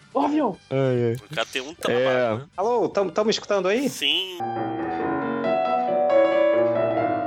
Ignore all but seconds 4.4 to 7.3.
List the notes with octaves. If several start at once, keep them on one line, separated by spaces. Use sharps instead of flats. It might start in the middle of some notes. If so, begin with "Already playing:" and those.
Already playing: A#2 G5
C2
E2
F#1
A#3
F#3 E5
B3 E5
F#3 D5
E4 C#5
C#5
E4 D5
A#2 D5
C2 E5
E5
G#1 F5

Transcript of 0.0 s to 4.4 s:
o avião. O cara tem um trabalho, É. né? Alô, tamo me escutando aí? Sim.